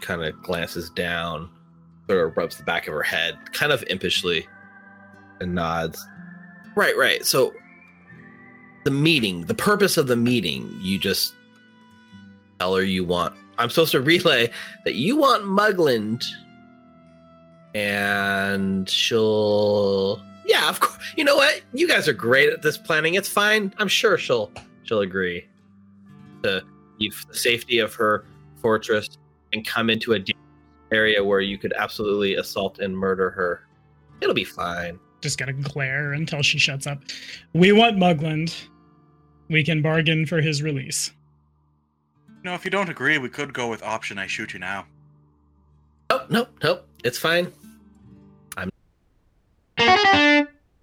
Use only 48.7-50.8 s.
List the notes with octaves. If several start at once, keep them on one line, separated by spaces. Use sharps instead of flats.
A#3
F#4
G#4
G4
D4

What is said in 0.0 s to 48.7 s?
kind of glances down, sort of rubs the back of her head, kind of impishly, and nods. Right, right. So the meeting, the purpose of the meeting, you just tell her you want. I'm supposed to relay that you want Mugland, and she'll. Yeah, of course. You know what? You guys are great at this planning. It's fine. I'm sure she'll she'll agree to you the safety of her fortress and come into a area where you could absolutely assault and murder her. It'll be fine. Just gotta glare until she shuts up. We want Mugland. We can bargain for his release. You know, if you don't agree, we could go with option I shoot you now. Oh, nope, nope. It's fine. I'm